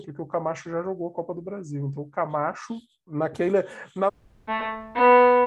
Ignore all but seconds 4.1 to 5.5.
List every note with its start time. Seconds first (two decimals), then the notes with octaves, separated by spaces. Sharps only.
4.48 A3
4.95 B3